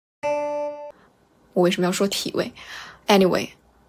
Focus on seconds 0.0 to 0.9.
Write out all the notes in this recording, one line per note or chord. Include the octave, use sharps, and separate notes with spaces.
D4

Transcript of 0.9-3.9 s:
我为什么要说体位？Anyway，